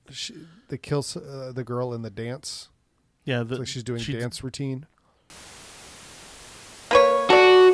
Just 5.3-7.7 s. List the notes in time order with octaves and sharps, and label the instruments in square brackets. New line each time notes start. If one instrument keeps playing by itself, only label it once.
[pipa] A#3 B4 C#5
[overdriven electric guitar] F#4 [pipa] A4 D5